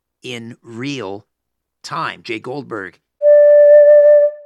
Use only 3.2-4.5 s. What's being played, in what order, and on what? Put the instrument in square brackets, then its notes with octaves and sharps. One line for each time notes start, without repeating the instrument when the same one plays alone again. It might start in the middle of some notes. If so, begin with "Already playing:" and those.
[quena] D5